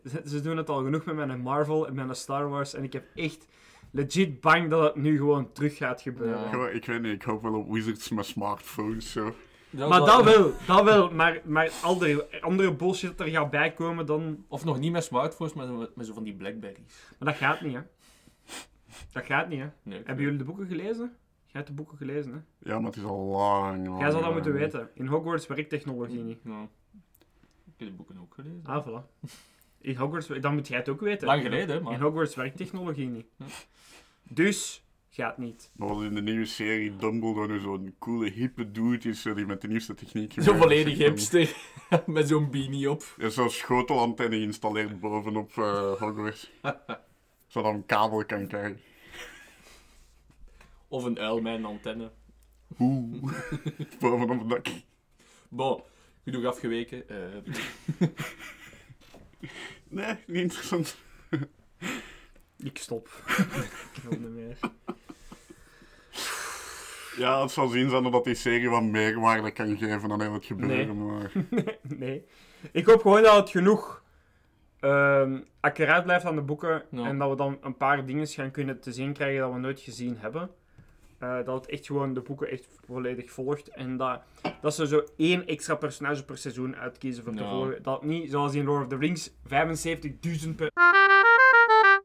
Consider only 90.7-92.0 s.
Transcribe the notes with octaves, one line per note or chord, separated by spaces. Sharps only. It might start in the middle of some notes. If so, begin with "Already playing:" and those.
F4
G4
G4
A#4
C5
A#4
A4
G4